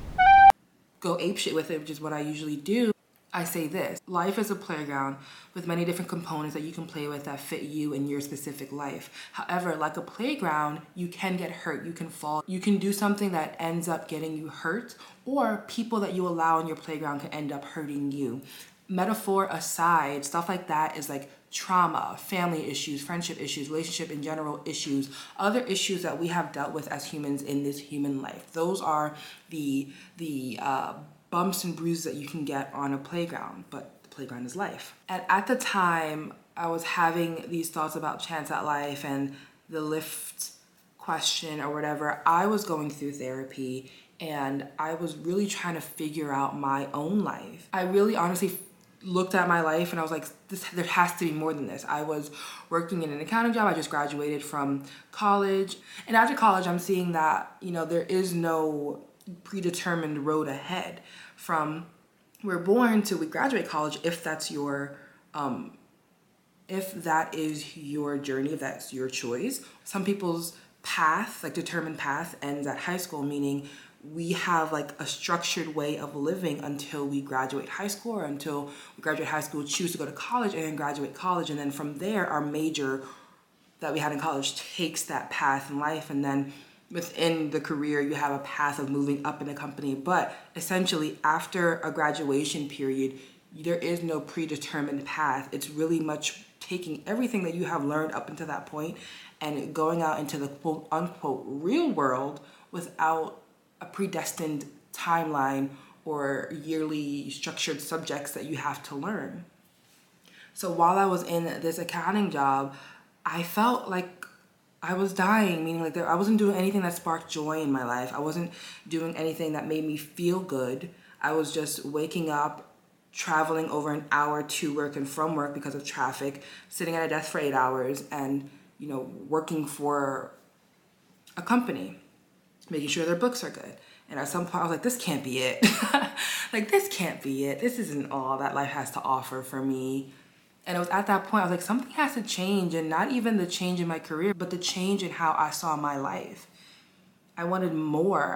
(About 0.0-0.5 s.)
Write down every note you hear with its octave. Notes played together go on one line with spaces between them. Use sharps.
F#5
G5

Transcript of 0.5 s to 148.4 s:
go apeshit with it, which is what I usually do, I say this life is a playground with many different components that you can play with that fit you and your specific life. However, like a playground, you can get hurt, you can fall, you can do something that ends up getting you hurt, or people that you allow in your playground can end up hurting you. Metaphor aside, stuff like that is like trauma, family issues, friendship issues, relationship in general issues, other issues that we have dealt with as humans in this human life. Those are the the uh, bumps and bruises that you can get on a playground, but the playground is life. And at the time, I was having these thoughts about chance at life and the lift question or whatever. I was going through therapy and I was really trying to figure out my own life. I really honestly looked at my life and I was like, this, there has to be more than this. I was working in an accounting job. I just graduated from college. And after college, I'm seeing that, you know, there is no predetermined road ahead from we're born to we graduate college if that's your um, if that is your journey if that's your choice. Some people's path like determined path ends at high school meaning we have like a structured way of living until we graduate high school or until we graduate high school choose to go to college and then graduate college. And then from there our major that we had in college takes that path in life. And then within the career you have a path of moving up in the company. But essentially after a graduation period there is no predetermined path. It's really much taking everything that you have learned up until that point and going out into the quote unquote real world without a predestined timeline or yearly structured subjects that you have to learn. So while i was in this accounting job i felt like I was dying, meaning like I wasn't doing anything that sparked joy in my life. I wasn't doing anything that made me feel good. I was just waking up, traveling over an hour to work and from work because of traffic, sitting at a desk for eight hours, and you know working for a company, making sure their books are good. And at some point, I was like, this can't be it. like this can't be it. This isn't all that life has to offer for me. And it was at that point, I was like, something has to change. And not even the change in my career, but the change in how I saw my life. I wanted more.